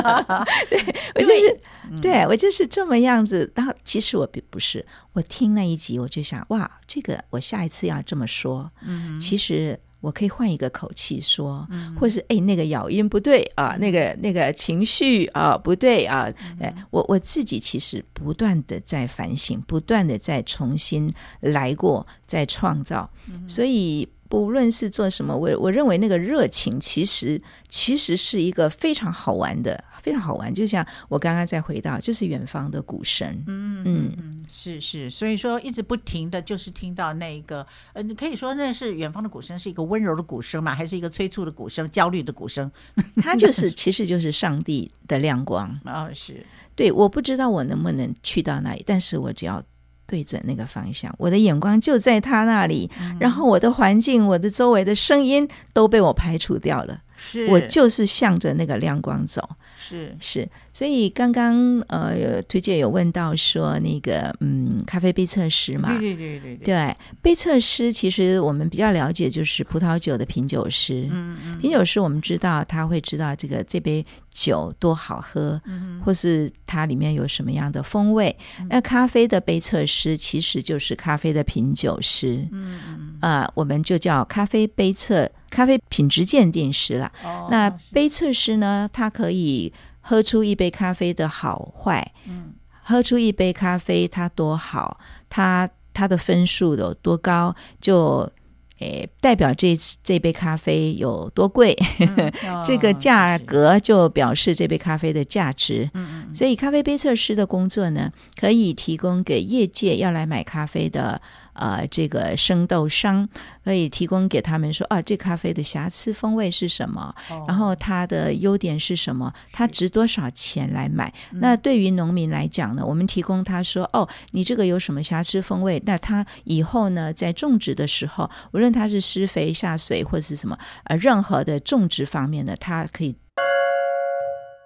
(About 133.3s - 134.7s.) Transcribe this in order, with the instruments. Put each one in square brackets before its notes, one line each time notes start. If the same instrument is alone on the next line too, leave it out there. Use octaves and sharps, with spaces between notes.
[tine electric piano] C#5 F5 F#6